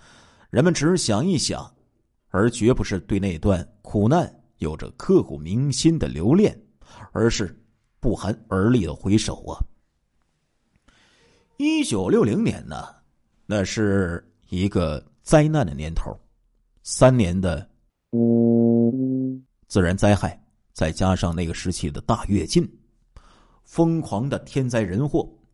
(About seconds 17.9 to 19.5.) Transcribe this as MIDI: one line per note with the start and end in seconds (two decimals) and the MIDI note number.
18.14 18.92 46
18.92 19.33 48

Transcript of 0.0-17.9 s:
人们只是想一想，而绝不是对那段苦难有着刻骨铭心的留恋，而是不寒而栗的回首啊！一九六零年呢，那是一个灾难的年头，三年的